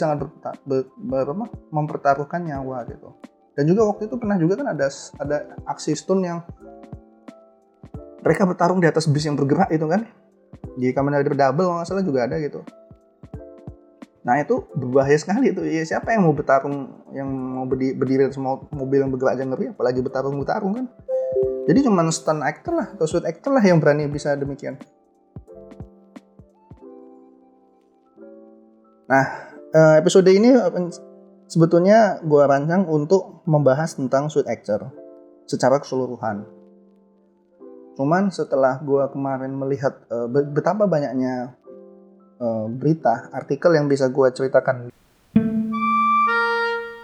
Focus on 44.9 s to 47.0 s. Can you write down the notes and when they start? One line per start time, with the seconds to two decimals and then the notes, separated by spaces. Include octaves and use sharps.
45.36 A3
45.73 D6
46.28 A#4